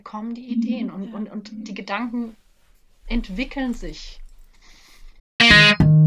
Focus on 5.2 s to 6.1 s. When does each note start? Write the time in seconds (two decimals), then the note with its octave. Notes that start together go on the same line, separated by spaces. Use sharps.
5.41 A#3
5.50 D#3 G#3
5.80 D#3